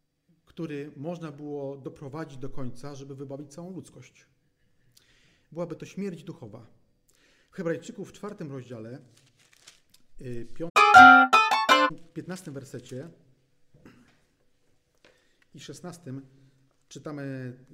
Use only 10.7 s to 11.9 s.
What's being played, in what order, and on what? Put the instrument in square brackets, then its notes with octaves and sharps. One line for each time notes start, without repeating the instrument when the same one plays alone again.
[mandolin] G#4 A4 D6 D#6
C4 D4 F#5 F6
A4 D#6
A5 C#6
D4 A4 C5 F#6